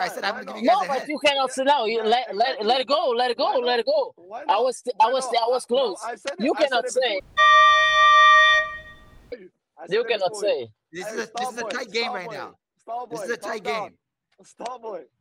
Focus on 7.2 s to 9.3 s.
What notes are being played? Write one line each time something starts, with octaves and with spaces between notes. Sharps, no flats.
D#5 D6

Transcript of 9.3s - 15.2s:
you. I said You it cannot say. This is a, this is a tight game right now. Starboy, This is a tight down. game. Starboy.